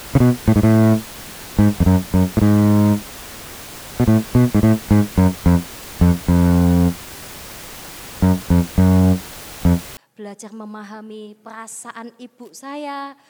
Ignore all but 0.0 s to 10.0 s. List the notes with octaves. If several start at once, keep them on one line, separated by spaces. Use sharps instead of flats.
C#3
B2
A2
G#2
A2
G#2
F2
F#2
F#2
A2
G#2
B2
A2
B2
G#2
A2
G#2
F#2
F2
F2
F2
F#2
F2
F#2
F2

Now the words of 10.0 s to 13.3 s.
belajar memahami perasaan ibu saya,